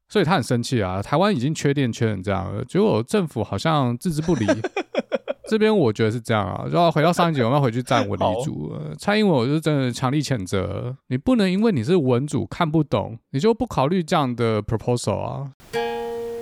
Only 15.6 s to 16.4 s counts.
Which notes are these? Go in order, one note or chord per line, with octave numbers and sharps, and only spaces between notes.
A#3 G#5